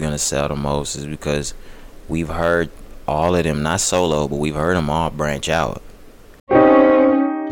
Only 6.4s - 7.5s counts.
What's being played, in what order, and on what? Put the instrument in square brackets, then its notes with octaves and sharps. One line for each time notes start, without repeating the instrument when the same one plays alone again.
[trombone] C4 [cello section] C#4 [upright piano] D#4 G4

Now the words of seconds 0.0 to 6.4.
gonna sell the most is because we've heard all of them not solo but we've heard them all branch out